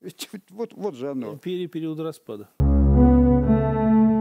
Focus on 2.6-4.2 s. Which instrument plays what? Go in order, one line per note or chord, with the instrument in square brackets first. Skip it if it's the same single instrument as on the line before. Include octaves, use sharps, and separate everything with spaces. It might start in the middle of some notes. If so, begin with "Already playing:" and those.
Already playing: [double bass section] C#2 C#3
B3
A3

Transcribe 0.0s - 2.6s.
вот, вот же оно. Империя период распада.